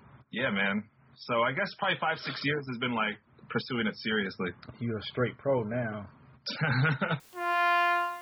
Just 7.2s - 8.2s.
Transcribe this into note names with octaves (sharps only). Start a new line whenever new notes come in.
F4